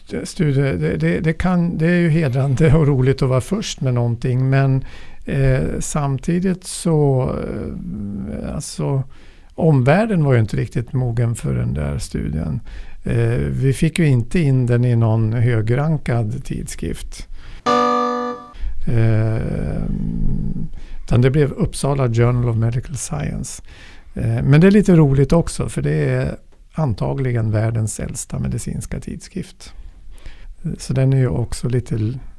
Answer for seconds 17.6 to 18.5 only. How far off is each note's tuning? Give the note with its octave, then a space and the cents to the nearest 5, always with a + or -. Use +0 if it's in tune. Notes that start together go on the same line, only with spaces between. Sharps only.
B3 -15 D4 +0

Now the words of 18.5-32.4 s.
Eh, utan det blev Uppsala Journal of Medical Science. Eh, men det är lite roligt också för det är antagligen världens äldsta medicinska tidskrift. Eh, så den är ju också lite